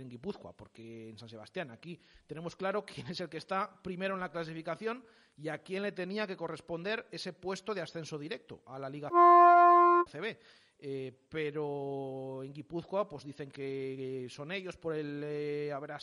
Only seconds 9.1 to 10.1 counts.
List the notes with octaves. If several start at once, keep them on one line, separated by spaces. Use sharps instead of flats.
F4